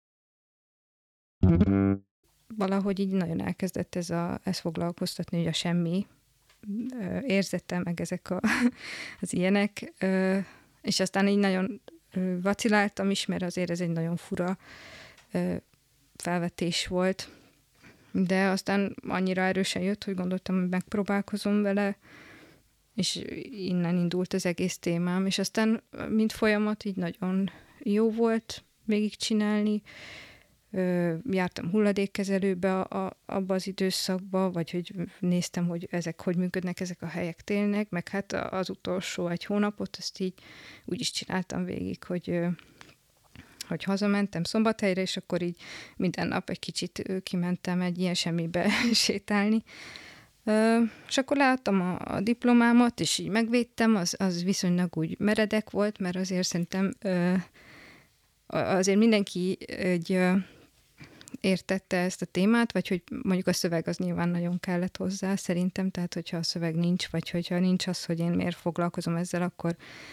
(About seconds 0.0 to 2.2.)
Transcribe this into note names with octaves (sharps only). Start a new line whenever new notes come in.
F#2
E3
F2
G#3
G2